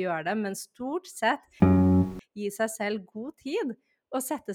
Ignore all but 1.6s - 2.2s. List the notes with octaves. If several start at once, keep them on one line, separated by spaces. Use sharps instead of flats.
F#2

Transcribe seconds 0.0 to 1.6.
vi gjøre det. Men stort sett